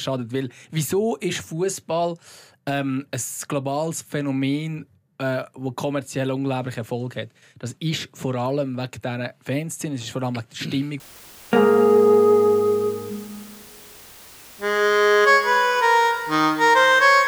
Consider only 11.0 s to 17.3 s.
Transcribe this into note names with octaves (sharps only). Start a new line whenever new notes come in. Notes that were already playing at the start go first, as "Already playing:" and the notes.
G#2 A#3 G#4
G#3
C#5
B4
A#4
D#3
A#4
C5
C#5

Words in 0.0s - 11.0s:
schadet. Weil, wieso ist Fußball ähm, ein globales Phänomen, äh, wo kommerziell unglaublich Erfolg hat. Das ist vor allem wegen dieser Fanszene, es ist vor allem wegen der Stimmung, die